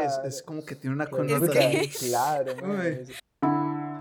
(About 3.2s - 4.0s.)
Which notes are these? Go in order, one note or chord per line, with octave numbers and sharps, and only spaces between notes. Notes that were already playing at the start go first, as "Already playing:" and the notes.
D3 E4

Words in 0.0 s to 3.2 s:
Es, es como que tiene una connotación. Claro, man,